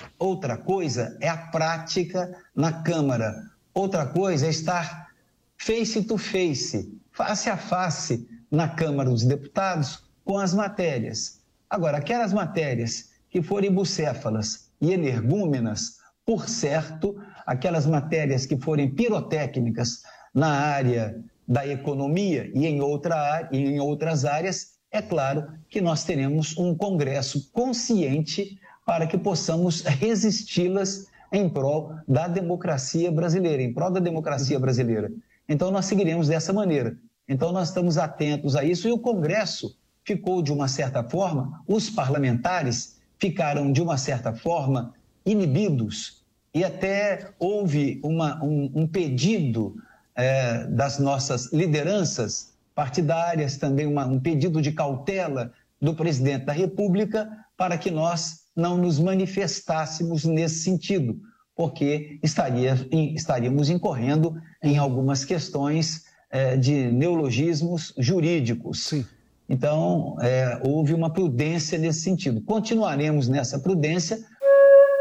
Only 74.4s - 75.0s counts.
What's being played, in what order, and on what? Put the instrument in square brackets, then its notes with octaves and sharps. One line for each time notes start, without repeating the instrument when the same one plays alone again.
[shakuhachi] C#5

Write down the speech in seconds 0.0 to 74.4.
outra coisa é a prática na Câmara, outra coisa é estar face to face, face a face na Câmara dos Deputados com as matérias. Agora, aquelas matérias que forem bucéfalas e energúmenas, por certo, aquelas matérias que forem pirotécnicas na área da economia e em, outra, em outras áreas, é claro que nós teremos um Congresso consciente para que possamos resisti-las em prol da democracia brasileira, em prol da democracia brasileira. Então, nós seguiremos dessa maneira. Então, nós estamos atentos a isso e o Congresso ficou, de uma certa forma, os parlamentares ficaram, de uma certa forma, inibidos e até houve uma, um, um, pedido é, das nossas lideranças partidárias, também uma, um pedido de cautela do presidente da República para que nós não nos manifestássemos nesse sentido, porque estaria, estaríamos incorrendo em algumas questões é, de neologismos jurídicos. Sim. Então, é, houve uma prudência nesse sentido. Continuaremos nessa prudência,